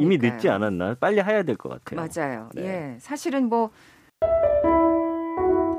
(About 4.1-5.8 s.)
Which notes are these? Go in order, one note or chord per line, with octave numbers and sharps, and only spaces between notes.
E5
D5
E4
F#4
E4